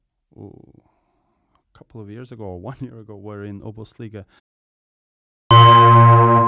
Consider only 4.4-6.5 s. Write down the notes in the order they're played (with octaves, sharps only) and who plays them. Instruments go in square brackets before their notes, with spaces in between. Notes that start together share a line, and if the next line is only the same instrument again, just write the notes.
[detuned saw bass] A#2 [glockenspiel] C6